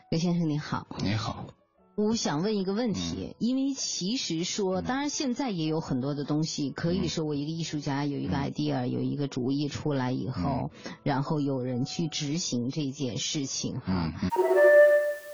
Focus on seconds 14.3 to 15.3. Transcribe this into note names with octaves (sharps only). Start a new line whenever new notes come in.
A#5
F#4
E5
F#4
D5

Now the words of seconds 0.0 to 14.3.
刘先生您好。你好。我想问一个问题，因为其实说，当然现在也有很多的东西可以说，我一个艺术家有一个 idea，有一个主意出来以后，然后有人去执行这件事情哈。